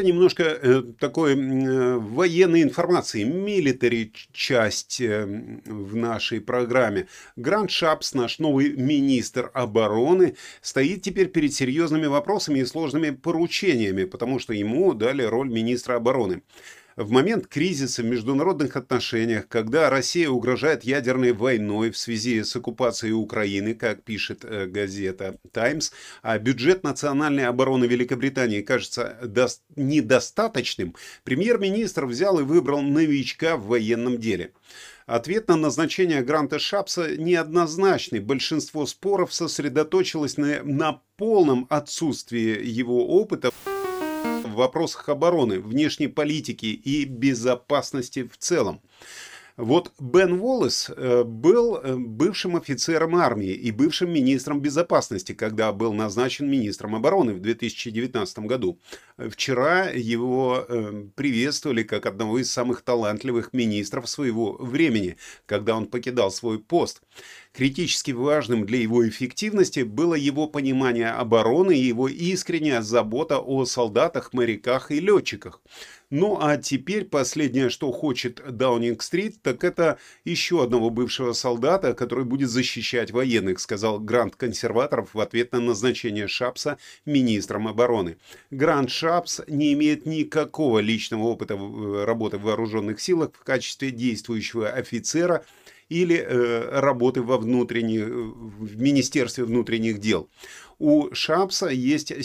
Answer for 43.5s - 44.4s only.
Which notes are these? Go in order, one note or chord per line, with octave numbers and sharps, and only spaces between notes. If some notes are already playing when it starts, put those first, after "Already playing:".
G4
F#4
D#4
A#3